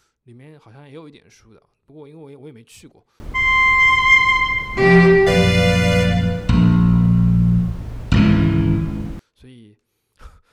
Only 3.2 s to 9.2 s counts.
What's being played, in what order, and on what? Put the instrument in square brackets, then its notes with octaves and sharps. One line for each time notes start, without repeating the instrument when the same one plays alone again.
[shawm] C6
[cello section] C3 F3 G4
[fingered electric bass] A#1 F#2 [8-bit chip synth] B4 D5 F5
[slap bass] A#1
G#1 C#2 E3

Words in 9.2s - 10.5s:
所以